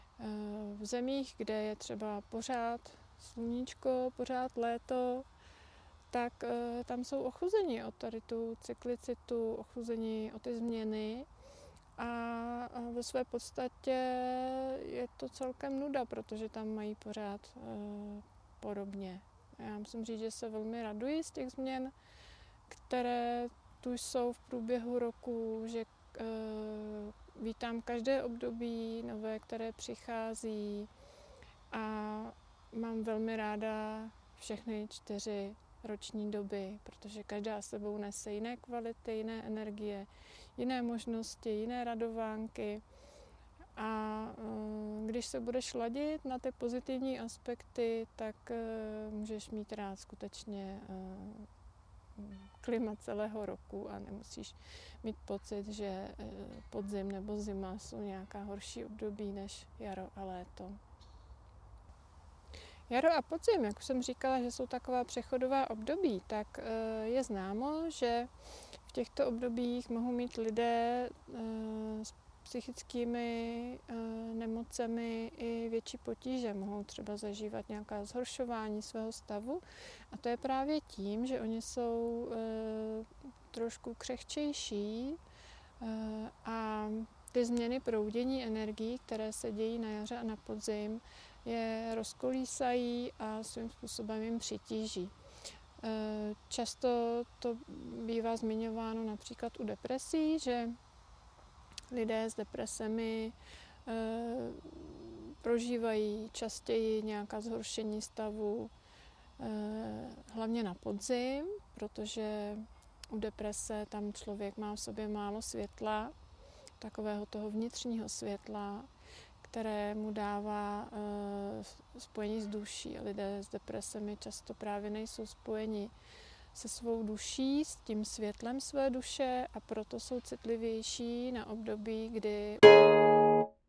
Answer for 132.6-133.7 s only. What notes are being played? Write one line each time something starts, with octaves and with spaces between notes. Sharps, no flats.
D#2 G#4 G#5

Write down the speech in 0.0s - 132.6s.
V zemích, kde je třeba pořád sluníčko, pořád léto, tak tam jsou ochuzení o tady tu cyklicitu, ochuzení o ty změny ve své podstatě je to celkem nuda, protože tam mají pořád e, podobně. Já musím říct, že se velmi raduji z těch změn, které tu jsou v průběhu roku, že e, vítám každé období nové, které přichází a mám velmi ráda všechny čtyři roční doby, protože každá sebou nese jiné kvality, jiné energie, jiné možnosti, jiné radovánky. A eh, když se budeš ladit na ty pozitivní aspekty, tak eh, můžeš mít rád skutečně eh, klima celého roku a nemusíš mít pocit, že podzim nebo zima jsou nějaká horší období než jaro a léto. Jaro a podzim, jak už jsem říkala, že jsou taková přechodová období, tak eh, je známo, že v těchto obdobích mohou mít lidé s psychickými uh, nemocemi i větší potíže. Mohou třeba zažívat nějaká zhoršování svého stavu a to je právě tím, že oni jsou trošku křehčejší a ty změny proudění energií, které se dějí na jaře a na podzim, je rozkolísají a svým způsobem jim přitíží. Často to bývá zmiňováno například u depresí, že lidé s depresemi e, prožívají častěji nějaká zhoršení stavu, e, hlavně na podzim, protože u deprese tam člověk má v sobě málo světla, takového toho vnitřního světla, které mu dává e, spojení s duší. Lidé s depresemi často právě nejsou spojeni se svou duší, s tím světlem své duše a proto jsou citlivější na období, kdy